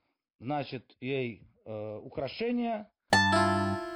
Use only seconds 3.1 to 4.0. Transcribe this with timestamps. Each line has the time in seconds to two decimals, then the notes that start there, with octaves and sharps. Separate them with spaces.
3.13 G2 A5
3.33 E4 F4